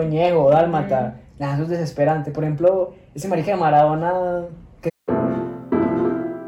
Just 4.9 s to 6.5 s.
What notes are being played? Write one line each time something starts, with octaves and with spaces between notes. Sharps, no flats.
C2 A#2 F3 A3 C4
C2 A#2 F3 E4 G4
F4
E4 G4